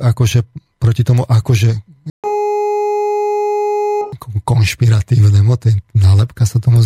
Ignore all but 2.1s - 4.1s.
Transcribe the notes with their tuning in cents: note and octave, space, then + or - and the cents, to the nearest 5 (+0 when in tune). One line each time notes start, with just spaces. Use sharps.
G#4 +0 G#5 +5